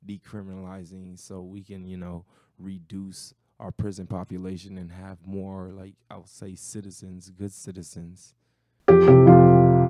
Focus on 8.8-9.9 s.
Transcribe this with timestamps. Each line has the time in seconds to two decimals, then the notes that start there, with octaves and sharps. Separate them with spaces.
8.88 F2 G4
9.08 C3 G4
9.26 F2 F4